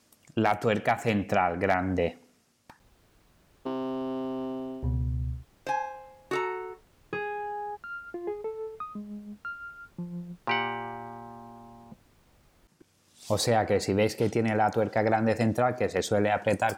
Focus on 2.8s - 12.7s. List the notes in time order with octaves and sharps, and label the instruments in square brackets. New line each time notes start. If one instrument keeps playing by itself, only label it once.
[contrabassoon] C3
[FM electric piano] C#2 B2
[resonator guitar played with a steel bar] C5 G#5
F#4 A4 A#5
[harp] G#4
[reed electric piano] F6
F4
G#4
A4
D#6
G#3
F6
F3
[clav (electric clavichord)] A#2 G4 F#5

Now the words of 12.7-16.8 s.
O sea que si veis que tiene la tuerca grande central que se suele apretar